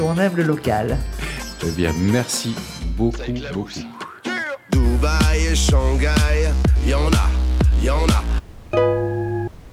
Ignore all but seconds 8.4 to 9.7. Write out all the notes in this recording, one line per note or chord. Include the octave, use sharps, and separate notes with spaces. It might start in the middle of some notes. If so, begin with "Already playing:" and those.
G#2 F4 B4 D#5 G#5